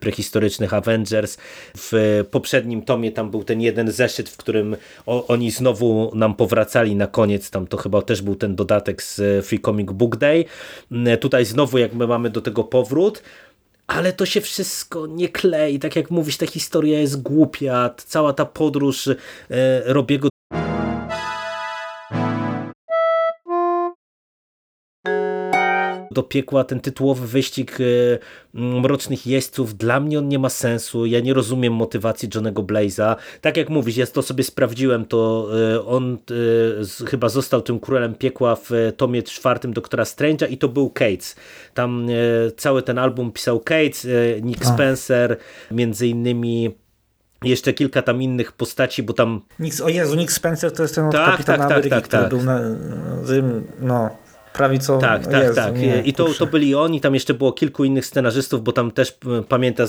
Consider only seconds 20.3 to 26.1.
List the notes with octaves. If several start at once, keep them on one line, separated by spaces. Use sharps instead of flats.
D#2 A#2 E3 G#3 F5
E5 A5 B5 D#6 F#6 G#6
A2 D3 E3 B3 E4
E5
F4
F#3 G#4
A#4 D#5 F#5 G5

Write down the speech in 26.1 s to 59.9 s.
do piekła, ten tytułowy wyścig e, Mrocznych Jeźdźców, dla mnie on nie ma sensu. Ja nie rozumiem motywacji Johnego Blaze'a. Tak jak mówisz, ja to sobie sprawdziłem, to e, on chyba został tym królem piekła w tomie czwartym Doktora Strange'a i to był Cates. Tam cały ten album pisał Cates, Nick Spencer, między innymi jeszcze kilka tam innych postaci, bo tam... Nick, o Jezu, Nick Spencer to jest ten tak, Kapitana tak, tak, Ameryki, tak, który tak. był na, no, prawico... Tak, tak, Jezu, tak. Nie, I to, to byli oni, tam jeszcze było kilku innych scenarzystów, bo tam też pamiętasz